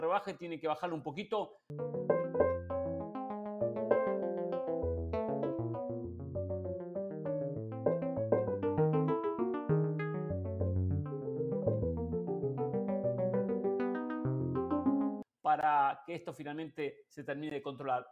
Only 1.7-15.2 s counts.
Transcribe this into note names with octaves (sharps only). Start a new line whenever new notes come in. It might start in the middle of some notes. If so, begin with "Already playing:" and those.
Already playing: D3
A#3 B4
F#3 B4
E3 C5
C4
B4
F2 C5
F2
C4 C#5
E3
G#3
C4
G#3
G#3
A#2 D5
A3 C#5
C4 C5
G3
F3
F3
C4 C#5
E3 B4
E2 B4
E2
A3 B4
C#3 B4
E4 C5
A#2
B3 C#5
A#2
F2
C#3
F#2 D5
F#3 D5
F3 C#5
F3
G3 D5
D#3
D4 C#5
C#3
A2
C4
E3 C5
C4 C#5
A2 C#5
F#3 C5
G2 B4
D4 A#4
D#3 A#4
C4 A4
E4 A4
E4 G#4
A#3 F#4
D4
D#3 G#4
D#3
G#4
F#3
F#2 D5
A3 C#5
F#2 C5
F#2
D3
C4
G#4
C3 A4
D#3 A#4
G3 B4
C#5
A2 C5
E2 B4
A#3 A#4
F3 A4
D3 G4
C3 G#4
B3 A4
G3 A#4
G3 C#5
B2 D5
F#3 C#5
G3 B4
B3 A#4
G3 G4
B3
D#4
D#4
C3
F2
C4 G4
C4 D4
G#3 C#4
G#3